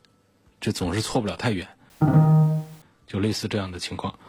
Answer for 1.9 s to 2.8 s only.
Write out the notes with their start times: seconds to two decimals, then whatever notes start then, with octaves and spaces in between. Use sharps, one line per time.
2.02 D#3
2.08 C3
2.13 D#3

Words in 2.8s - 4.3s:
就类似这样的情况。